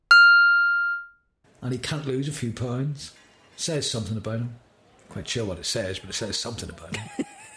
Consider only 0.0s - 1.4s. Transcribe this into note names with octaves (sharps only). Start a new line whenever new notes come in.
F6